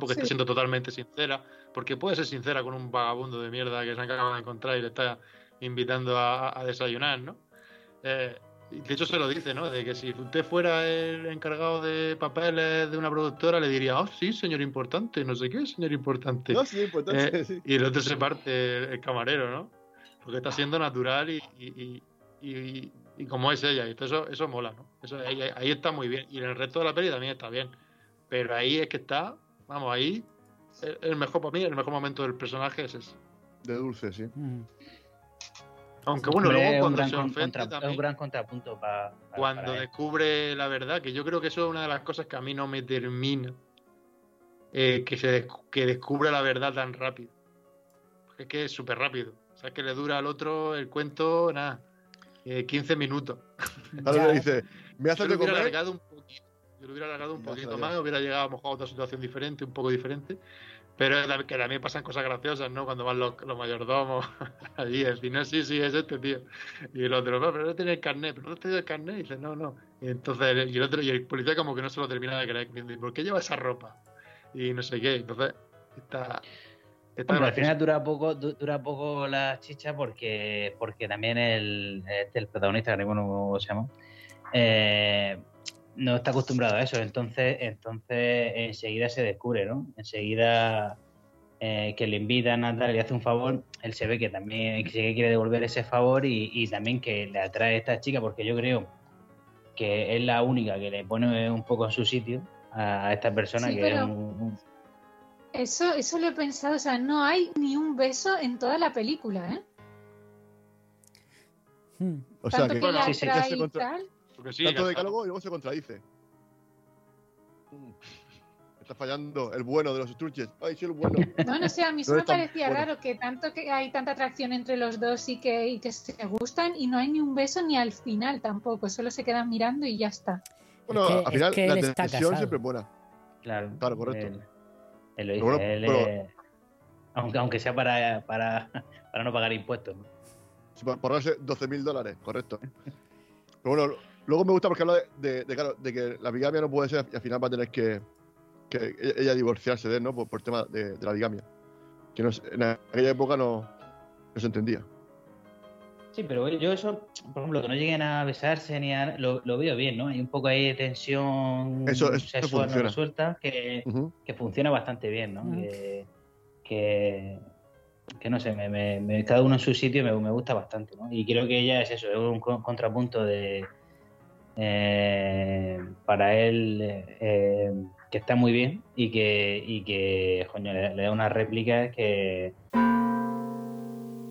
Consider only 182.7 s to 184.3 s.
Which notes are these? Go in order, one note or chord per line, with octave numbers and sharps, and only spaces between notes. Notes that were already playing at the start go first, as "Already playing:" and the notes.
C3 A#3 G4 A4 B5 G6